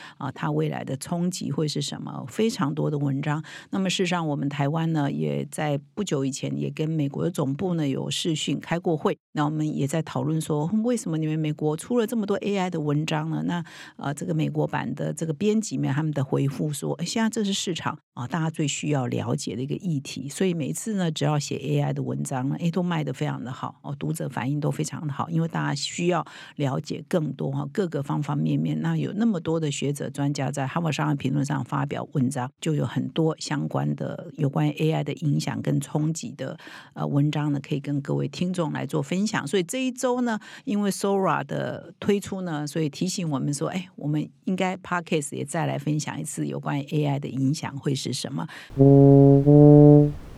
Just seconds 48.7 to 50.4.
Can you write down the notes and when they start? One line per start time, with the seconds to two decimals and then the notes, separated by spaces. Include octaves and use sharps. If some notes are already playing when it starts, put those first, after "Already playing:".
48.79 C#3
49.46 D3